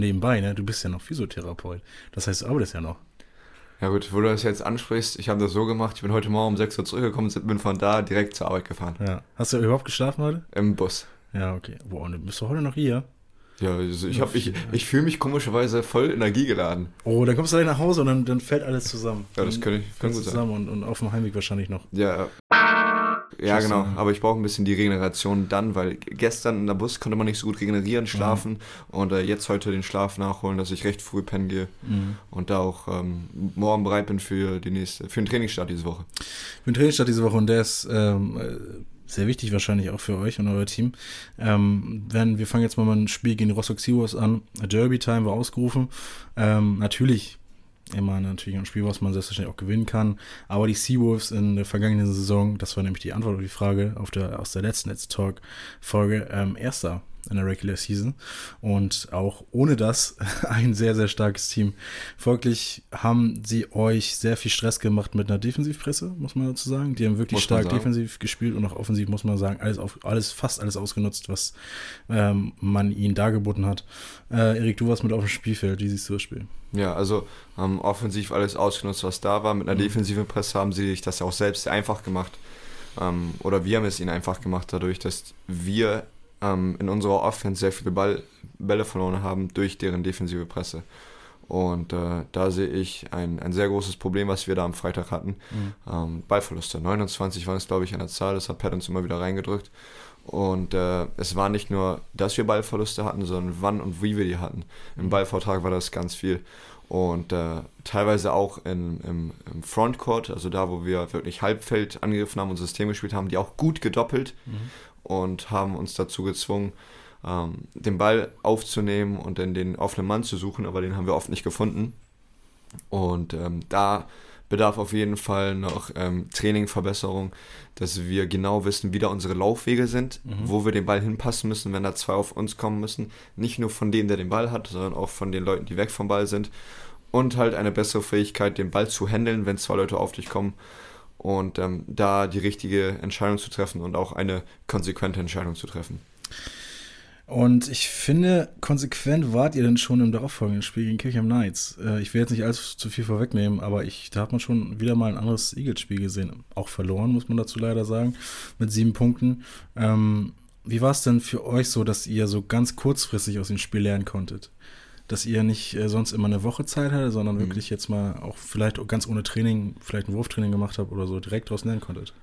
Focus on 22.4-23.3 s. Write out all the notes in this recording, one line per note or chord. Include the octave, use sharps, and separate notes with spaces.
F#3 A3 A#3 D#4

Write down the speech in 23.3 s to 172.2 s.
ja genau. Aber ich brauche ein bisschen die Regeneration dann, weil gestern in der Bus konnte man nicht so gut regenerieren, schlafen und äh, jetzt heute den Schlaf nachholen, dass ich recht früh pennen gehe Mhm. und da auch ähm, morgen bereit bin für die nächste, für den Trainingsstart diese Woche. Ich bin Trainingsstart diese Woche und der ist ähm, äh, sehr wichtig wahrscheinlich auch für euch und euer Team. Ähm, wenn, wir fangen jetzt mal mit einem Spiel gegen die Rostock Seawolves an. Derby Time war ausgerufen. Ähm, natürlich immer natürlich ein Spiel, was man selbstverständlich auch gewinnen kann. Aber die Seawolves in der vergangenen Saison, das war nämlich die Antwort auf die Frage auf der, aus der letzten Let's Talk Folge, ähm, erster in der Regular Season und auch ohne das ein sehr, sehr starkes Team. Folglich haben sie euch sehr viel Stress gemacht mit einer Defensivpresse, muss man dazu sagen. Die haben wirklich muss stark defensiv gespielt und auch offensiv, muss man sagen, alles, auf, alles fast alles ausgenutzt, was ähm, man ihnen dargeboten hat. Äh, Erik, du warst mit auf dem Spielfeld, wie siehst du das Spiel? Ja, also ähm, offensiv alles ausgenutzt, was da war. Mit einer mhm. defensiven Presse haben sie sich das auch selbst einfach gemacht. Ähm, oder wir haben es ihnen einfach gemacht, dadurch, dass wir ähm, in unserer Offense sehr viele Ball, Bälle verloren haben durch deren defensive Presse. Und äh, da sehe ich ein, ein sehr großes Problem, was wir da am Freitag hatten. Mhm. Ähm, Ballverluste. 29 waren es, glaube ich, an der Zahl. Das hat Pat uns immer wieder reingedrückt. Und äh, es war nicht nur, dass wir Ballverluste hatten, sondern wann und wie wir die hatten. Im mhm. Ballvortrag war das ganz viel. Und äh, teilweise auch in, im, im, Frontcourt, also da, wo wir wirklich Halbfeld angegriffen haben und System gespielt haben, die auch gut gedoppelt. Mhm und haben uns dazu gezwungen, ähm, den Ball aufzunehmen und dann den offenen Mann zu suchen, aber den haben wir oft nicht gefunden. Und ähm, da bedarf auf jeden Fall noch ähm, Trainingverbesserung, dass wir genau wissen, wie da unsere Laufwege sind, mhm. wo wir den Ball hinpassen müssen, wenn da zwei auf uns kommen müssen. Nicht nur von dem, der den Ball hat, sondern auch von den Leuten, die weg vom Ball sind. Und halt eine bessere Fähigkeit, den Ball zu handeln, wenn zwei Leute auf dich kommen und ähm, da die richtige Entscheidung zu treffen und auch eine konsequente Entscheidung zu treffen. Und ich finde, konsequent wart ihr denn schon im darauffolgenden Spiel gegen Kirchheim Knights. Äh, ich will jetzt nicht allzu zu viel vorwegnehmen, aber ich, da hat man schon wieder mal ein anderes Eagles-Spiel gesehen. Auch verloren, muss man dazu leider sagen, mit sieben Punkten. Ähm, wie war es denn für euch so, dass ihr so ganz kurzfristig aus dem Spiel lernen konntet? Dass ihr nicht äh, sonst immer eine Woche Zeit hattet, sondern mhm. wirklich jetzt mal auch vielleicht ganz ohne Training, vielleicht ein Wurftraining gemacht habt oder so, direkt daraus lernen konntet?